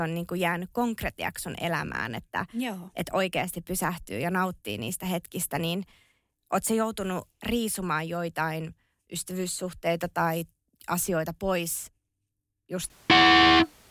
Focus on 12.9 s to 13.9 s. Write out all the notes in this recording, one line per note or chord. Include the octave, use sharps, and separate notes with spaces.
E4 F#5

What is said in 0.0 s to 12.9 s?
on niin kuin jäänyt konkretiaksi sun elämään, että, Joo. että oikeasti pysähtyy ja nauttii niistä hetkistä, niin oot se joutunut riisumaan joitain ystävyyssuhteita tai asioita pois just